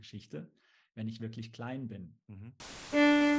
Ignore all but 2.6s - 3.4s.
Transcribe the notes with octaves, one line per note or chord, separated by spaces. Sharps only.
D4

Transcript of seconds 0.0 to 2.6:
Geschichte, wenn ich wirklich klein bin. Mhm.